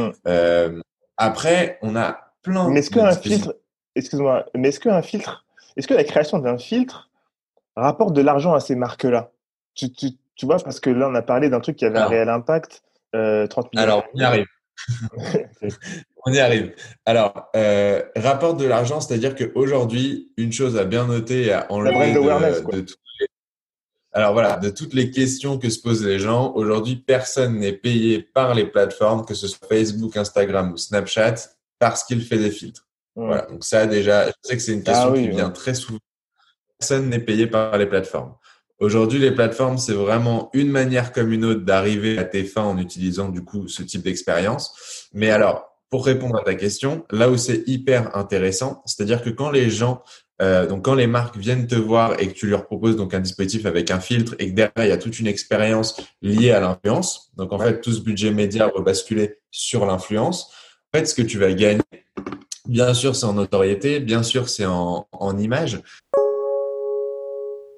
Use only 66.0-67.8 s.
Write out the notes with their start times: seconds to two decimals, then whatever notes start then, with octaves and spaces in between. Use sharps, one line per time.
66.14 G#4 C#5